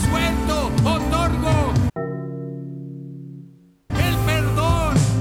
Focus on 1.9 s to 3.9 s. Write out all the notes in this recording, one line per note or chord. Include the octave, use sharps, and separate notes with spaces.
C#3 F3 F#4 A#4 E5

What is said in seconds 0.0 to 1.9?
suelto, otorgo